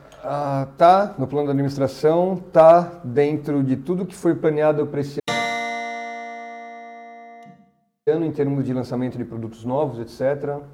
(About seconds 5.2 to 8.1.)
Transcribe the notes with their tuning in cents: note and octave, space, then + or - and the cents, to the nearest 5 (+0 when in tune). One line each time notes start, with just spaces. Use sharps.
A#3 +0 D4 +0